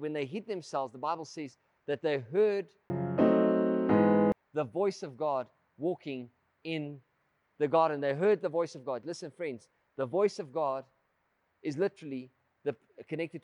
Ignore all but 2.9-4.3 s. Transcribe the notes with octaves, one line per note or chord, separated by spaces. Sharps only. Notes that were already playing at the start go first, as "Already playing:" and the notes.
Already playing: F#2 C#3 F3
F#3 A3 C4 D#4
G#2 E3 G#3 B3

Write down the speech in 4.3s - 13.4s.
the voice of God walking in the garden. They heard the voice of God. Listen, friends, the voice of God is literally the, connected